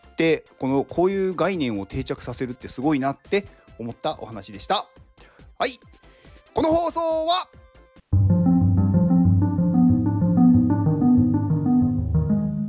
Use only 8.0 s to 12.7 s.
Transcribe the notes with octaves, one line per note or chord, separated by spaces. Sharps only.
G2
F3
C4
G2
G2
F3
C4
G2
D4
F3
B3
G#2
D4
F3
B3
G#2
D4
D#3
B3
G#2
D4
D#3
B3
G#2
D#2
D#3
G#3